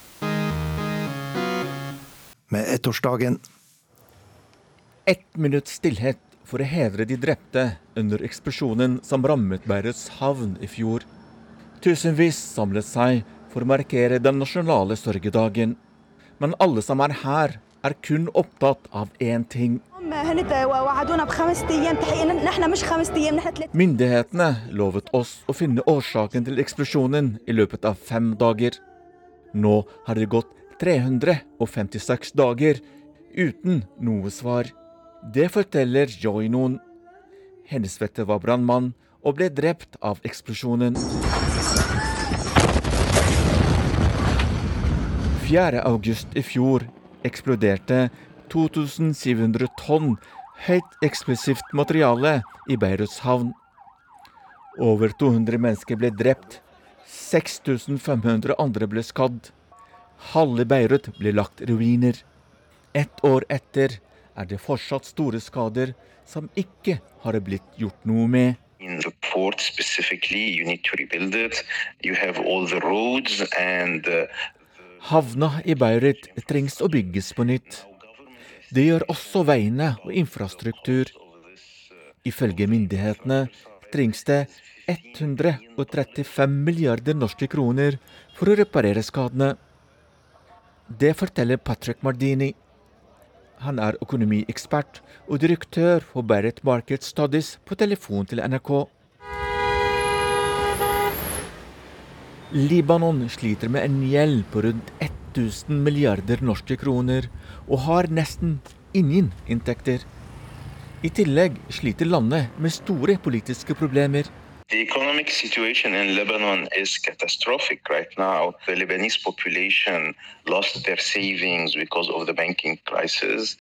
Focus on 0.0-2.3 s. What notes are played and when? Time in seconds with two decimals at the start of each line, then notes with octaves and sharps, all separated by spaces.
0.22 D#3 G#3
0.50 D#2
0.78 D#3 G#3
1.07 C#3
1.34 F#3 B3 F4
1.62 C#3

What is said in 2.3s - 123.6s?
med ettårsdagen. Ett minutts stillhet for å hedre de drepte under eksplosjonen som rammet Beiruts havn i fjor. Tusenvis samlet seg for å markere den nasjonale sørgedagen. Men alle som er her, er kun opptatt av én ting. Myndighetene lovet oss å finne årsaken til eksplosjonen i løpet av fem dager. Nå har det gått 356 dager uten noe svar. Det forteller Joinon. Hennes fetter var brannmann og ble drept av eksplosjonen. 4. august i fjor eksploderte 2700 tonn høyt eksplosivt materiale i Beiruts havn. Over 200 mennesker ble drept. 6500 andre ble skadd. Halve Beirut ble lagt ruiner. Ett år etter er det fortsatt store skader som ikke har blitt gjort noe med. In report specifically, you need to rebuild it. You have all the roads and uh, Havna i Beirut trengs å bygges på nytt. Det gjør også veiene og infrastruktur. Ifølge myndighetene trengs det 135 milliarder norske kroner for å reparere skadene. Det forteller Patrick Mardini. Han er økonomiekspert og direktør for Barrett Market Studies på telefon til NRK. Libanon sliter med en gjeld på rundt 1000 milliarder norske kroner, og har nesten ingen inntekter. I tillegg sliter landet med store politiske problemer. The economic situation in Lebanon is catastrophic right now. The Lebanese population lost their savings because of the banking crisis.